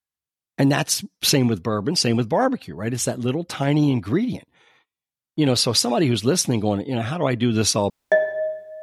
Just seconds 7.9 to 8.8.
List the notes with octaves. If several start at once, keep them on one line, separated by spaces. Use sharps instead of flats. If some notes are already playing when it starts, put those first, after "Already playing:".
D#5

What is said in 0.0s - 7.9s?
And that's same with bourbon, same with barbecue, right? It's that little tiny ingredient. You know, so somebody who's listening going, you know, how do I do this all